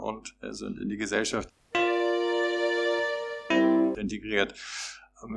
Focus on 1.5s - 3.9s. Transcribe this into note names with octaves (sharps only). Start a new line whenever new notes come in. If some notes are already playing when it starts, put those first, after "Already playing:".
F4 A#4 D5
G3 C4 E4